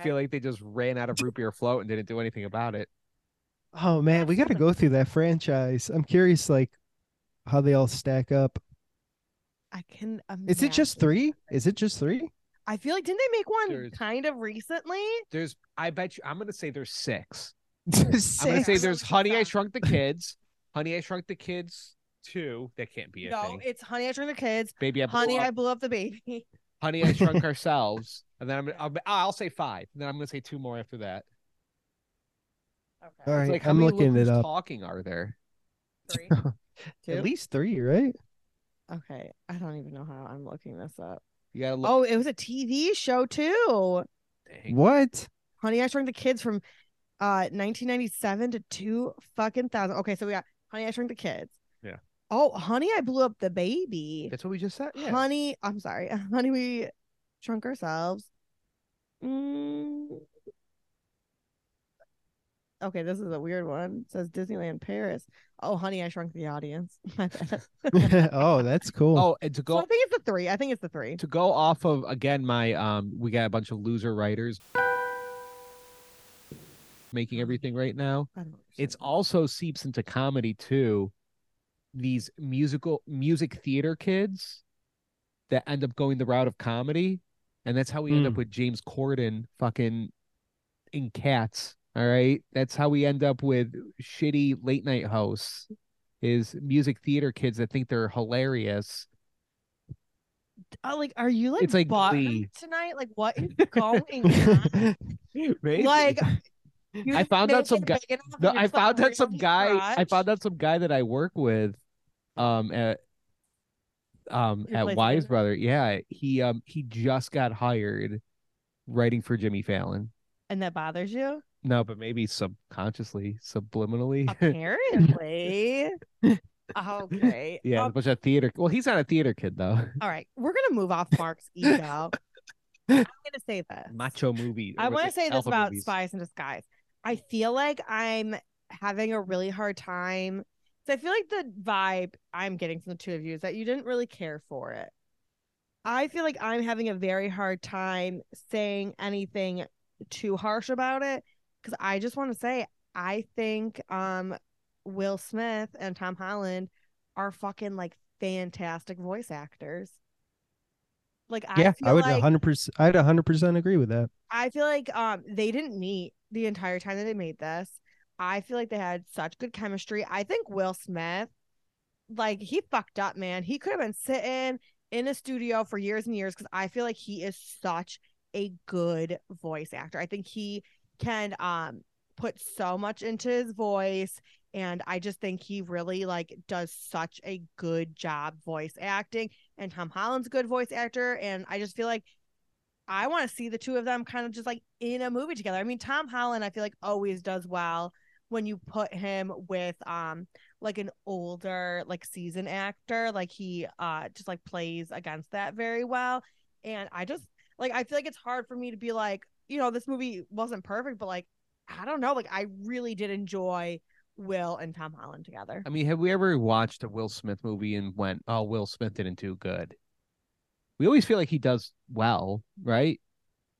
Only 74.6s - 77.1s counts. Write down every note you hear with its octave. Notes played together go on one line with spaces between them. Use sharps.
B4 G5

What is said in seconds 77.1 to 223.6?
making everything right now. It's also seeps into comedy too. These musical music theater kids that end up going the route of comedy, and that's how we end Hmm. up with James Corden fucking in Cats. All right, that's how we end up with shitty late night hosts. Is music theater kids that think they're hilarious. Oh, like, are you like, It's like tonight? Like, what is going on? Like, I found out some guy- No, I found out some guy. I found out some guy that I work with, um, at, um, Your at Wise? Brother. Yeah, he um he just got hired, writing for Jimmy Fallon. and that bothers you. No, but maybe subconsciously, subliminally. Apparently. okay. yeah, a Um, bunch of theater. Well, he's not a theater kid though. all right. We're gonna move off Mark's ego. I'm gonna say this. Macho movie. I want to say this about movies? Spies in Disguise. I feel like I'm having a really hard time. So I feel like the vibe I'm getting from the two of you is that you didn't really care for it. I feel like I'm having a very hard time saying anything too harsh about it because I just want to say I think um Will Smith and Tom Holland are fucking like fantastic voice actors. Like I yeah, I would like 100%. I'd 100% agree with that. I feel like um they didn't meet the entire time that they made this. I feel like they had such good chemistry. I think Will Smith, like he fucked up, man. He could have been sitting in a studio for years and years because I feel like he is such a good voice actor. I think he can um put so much into his voice and I just think he really like does such a good job voice acting and Tom Holland's a good voice actor and I just feel like I want to see the two of them kind of just like in a movie together. I mean, Tom Holland, I feel like always does well when you put him with um like an older like seasoned actor. Like he uh just like plays against that very well. And I just like I feel like it's hard for me to be like, you know, this movie wasn't perfect, but like, I don't know, like I really did enjoy Will and Tom Holland together. I mean, have we ever watched a Will Smith movie and went, "Oh, Will Smith didn't do good"? We always feel like he does well, right?